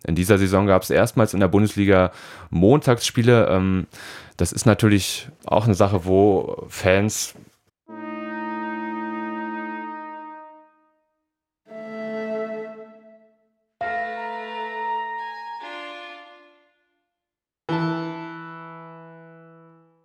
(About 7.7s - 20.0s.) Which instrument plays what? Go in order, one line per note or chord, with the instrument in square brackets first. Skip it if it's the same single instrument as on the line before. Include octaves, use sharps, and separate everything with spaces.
[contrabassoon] A2 [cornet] D#4
[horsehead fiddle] A3 E5
[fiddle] A3 B4 [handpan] F5 [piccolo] A#6
[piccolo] A#5
[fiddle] G#5
D4 F4
[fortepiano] E3 A5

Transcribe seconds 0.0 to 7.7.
In dieser Saison gab es erstmals in der Bundesliga Montagsspiele. Ähm, das ist natürlich auch eine Sache, wo Fans